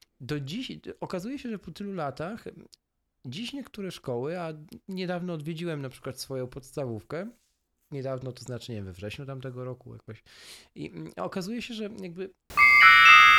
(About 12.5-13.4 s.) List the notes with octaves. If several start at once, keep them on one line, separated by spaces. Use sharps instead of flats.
D6 C7 C#7
E6 F#6 G#6 A#6 D7 F#7
D#6 G#6 C7 E7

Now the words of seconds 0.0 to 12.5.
do dziś okazuje się, że po tylu latach dziś niektóre szkoły, a niedawno odwiedziłem na przykład swoją podstawówkę, niedawno, to znaczy nie wiem, we wrześniu tamtego roku jakoś. I mm, okazuje się, że jakby